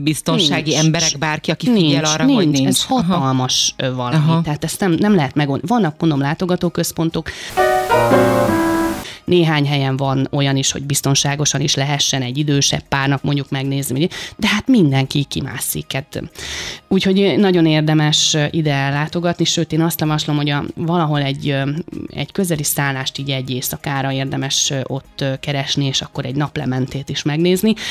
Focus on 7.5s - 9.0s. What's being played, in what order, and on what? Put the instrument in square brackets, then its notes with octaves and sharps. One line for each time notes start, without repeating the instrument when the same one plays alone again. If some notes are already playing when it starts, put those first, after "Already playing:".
[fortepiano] F#4 D5 D#5 [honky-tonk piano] F#5
[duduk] A#2 [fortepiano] A#4 B4 [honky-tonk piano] D#5 A#5 F6
[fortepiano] G2 [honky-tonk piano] C4 F#4 C5
[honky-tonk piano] G#1 [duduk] E4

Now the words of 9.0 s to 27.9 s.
néhány helyen van olyan is, hogy biztonságosan is lehessen egy idősebb párnak mondjuk megnézni, de hát mindenki kimászik. Hát. Úgyhogy nagyon érdemes ide látogatni, sőt én azt javaslom, hogy a, valahol egy, egy közeli szállást így egy éjszakára érdemes ott keresni, és akkor egy naplementét is megnézni.